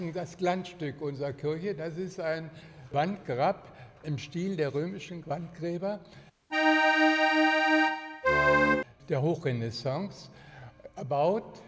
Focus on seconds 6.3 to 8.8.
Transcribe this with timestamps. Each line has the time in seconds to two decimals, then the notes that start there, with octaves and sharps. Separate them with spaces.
6.52 D#4 G5 A#5
8.25 D2 C5